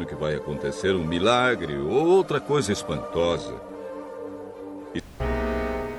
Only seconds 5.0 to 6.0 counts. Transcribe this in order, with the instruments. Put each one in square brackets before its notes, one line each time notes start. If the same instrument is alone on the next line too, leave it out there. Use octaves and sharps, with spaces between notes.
[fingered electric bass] B1 [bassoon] C3 [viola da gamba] A#3 B3 D#4 [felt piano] G#4